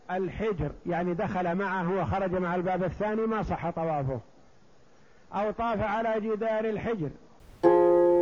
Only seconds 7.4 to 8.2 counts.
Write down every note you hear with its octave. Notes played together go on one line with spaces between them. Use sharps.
F3 G#4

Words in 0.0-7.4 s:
الحجر يعني دخل معه وخرج مع الباب الثاني ما صح طوافه. أو طاف على جدار الحجر